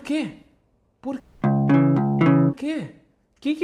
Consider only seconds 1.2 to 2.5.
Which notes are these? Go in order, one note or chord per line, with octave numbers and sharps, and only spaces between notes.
C#2
C#3 E3
C#2
E3
C#3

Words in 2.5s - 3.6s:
quê? O que, que